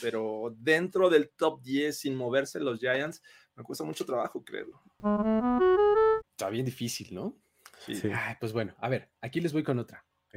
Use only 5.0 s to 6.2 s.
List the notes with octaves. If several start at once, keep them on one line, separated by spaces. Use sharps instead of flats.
G#3
G#3
A3
B3
F#4
G#4
A4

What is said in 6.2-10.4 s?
Está bien difícil, ¿no? Sí. Sí. Ay, pues bueno, a ver, aquí les voy con otra,